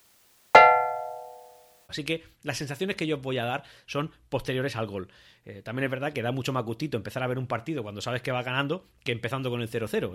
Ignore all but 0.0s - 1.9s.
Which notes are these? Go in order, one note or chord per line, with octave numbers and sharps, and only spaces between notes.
B4 D#5 F5 F#5 A5